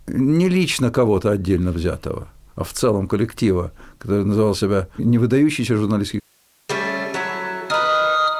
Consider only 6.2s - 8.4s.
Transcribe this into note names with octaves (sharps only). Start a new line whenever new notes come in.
G3 A3 C#4
F#3 E4 A4
D#4 B4 D#6 F6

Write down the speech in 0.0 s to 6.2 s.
Не лично кого-то отдельно взятого, а в целом коллектива, который называл себя не выдающийся журналистский